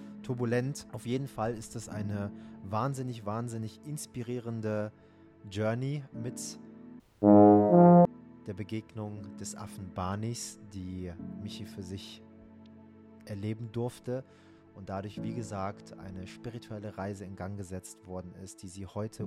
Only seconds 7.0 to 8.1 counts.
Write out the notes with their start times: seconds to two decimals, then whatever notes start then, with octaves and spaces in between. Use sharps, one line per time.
7.23 G#2
7.70 F3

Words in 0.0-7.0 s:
turbulent. Auf jeden Fall ist es eine wahnsinnig, wahnsinnig inspirierende Journey mit